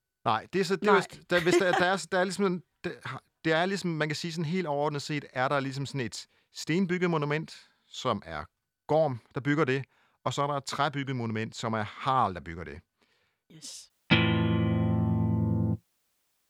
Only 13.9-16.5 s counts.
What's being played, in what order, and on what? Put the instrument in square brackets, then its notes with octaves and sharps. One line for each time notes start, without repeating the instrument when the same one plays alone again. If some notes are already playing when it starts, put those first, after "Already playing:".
[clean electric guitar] F2 A2 E3 F3